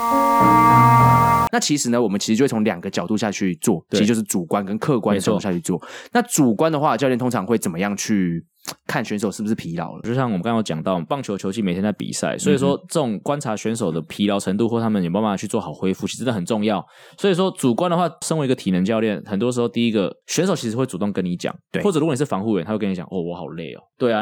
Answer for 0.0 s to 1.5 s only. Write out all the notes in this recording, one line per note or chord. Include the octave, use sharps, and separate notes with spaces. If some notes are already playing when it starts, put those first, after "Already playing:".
Already playing: A#3
C#4
B1
B2
E1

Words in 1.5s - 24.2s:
那其实呢，我们其实就会从两个角度下去做，其实就是主观跟客观的角度下去做。那主观的话，教练通常会怎么样去？看选手是不是疲劳了，就像我们刚刚有讲到，棒球球季每天在比赛，所以说这种观察选手的疲劳程度或他们有办法去做好恢复，其实真的很重要。所以说主观的话，身为一个体能教练，很多时候第一个选手其实会主动跟你讲，对，或者如果你是防护员，他会跟你讲，哦，我好累哦，对啊。